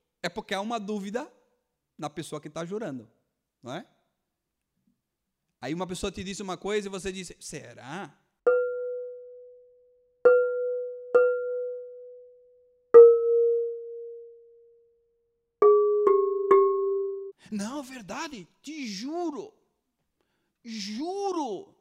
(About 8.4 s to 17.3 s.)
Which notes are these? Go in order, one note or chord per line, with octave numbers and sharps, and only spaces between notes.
B4
B4
B4
A#4
G#4
G4
G4